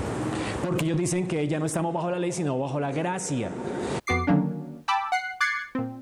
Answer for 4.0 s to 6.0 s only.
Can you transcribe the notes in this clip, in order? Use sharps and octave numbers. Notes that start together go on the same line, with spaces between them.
F2 B3 F#4 D6 C7
D3 D#3 F#3 A#3 C#4 D4
G5 A5 B5 D6 E6
F#5 F#6 C7
D6 F#6 G#6 A6 C7 C#7
A#2 C4